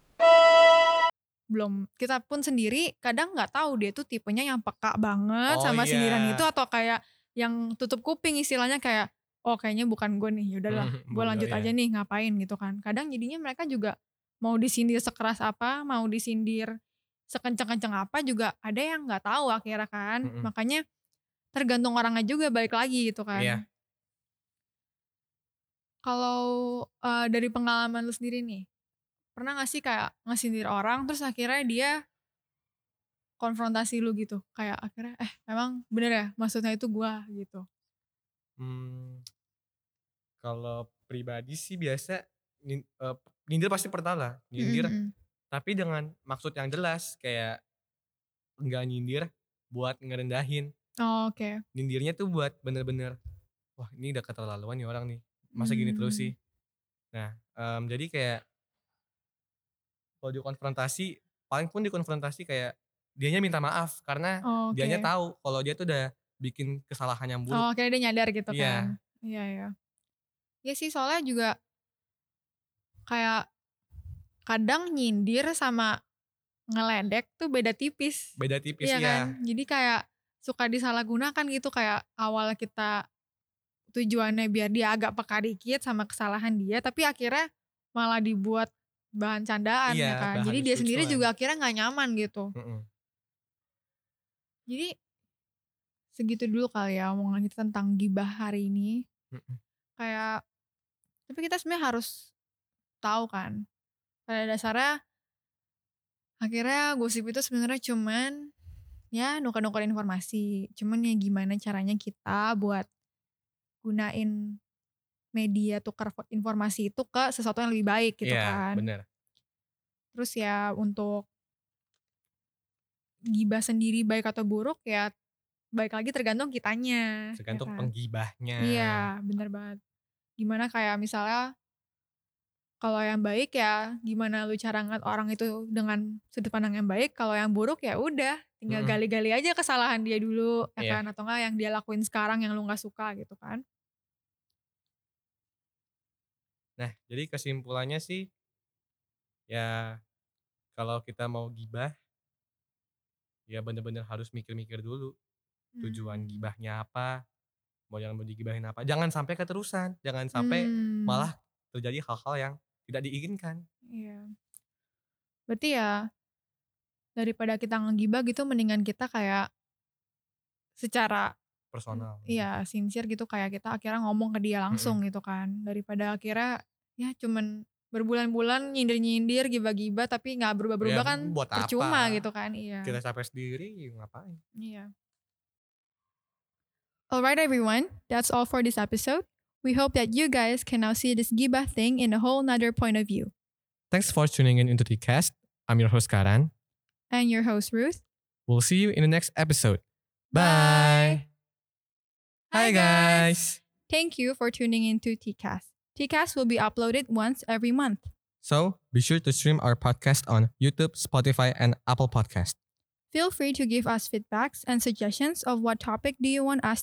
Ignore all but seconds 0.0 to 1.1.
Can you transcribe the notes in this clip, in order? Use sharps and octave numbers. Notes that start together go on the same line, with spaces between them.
E5 B5